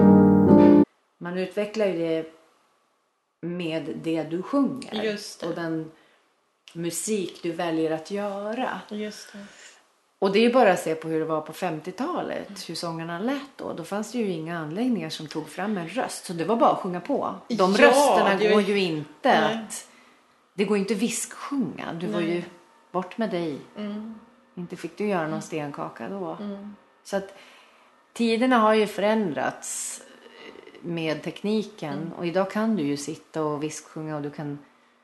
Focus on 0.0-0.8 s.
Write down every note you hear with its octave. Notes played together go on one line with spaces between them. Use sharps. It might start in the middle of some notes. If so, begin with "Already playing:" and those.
Already playing: G2 D#3 A#3 D#4 G#4
F3 G#3 D4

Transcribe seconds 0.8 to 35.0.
man utvecklar ju det med det du sjunger. Det. Och den musik du väljer att göra. Just det. Och det är ju bara att se på hur det var på 50-talet, hur sångarna lät då. Då fanns det ju inga anläggningar som tog fram en röst. Så det var bara att sjunga på. De Ja, rösterna det går ju inte Nej. att... Det går ju inte att visksjunga. Du var ju bort med dig. Inte fick du göra någon stenkaka då. Så att tiderna har ju förändrats med tekniken. Och idag kan du ju sitta och visksjunga och du kan